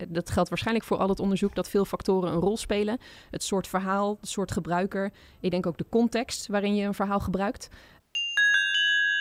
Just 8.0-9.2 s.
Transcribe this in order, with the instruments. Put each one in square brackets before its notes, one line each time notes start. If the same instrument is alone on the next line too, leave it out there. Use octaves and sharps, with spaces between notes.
[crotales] F7
G#6
G6
F#7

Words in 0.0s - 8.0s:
dat geldt waarschijnlijk voor al het onderzoek, dat veel factoren een rol spelen. Het soort verhaal, het soort gebruiker. Ik denk ook de context waarin je een verhaal gebruikt.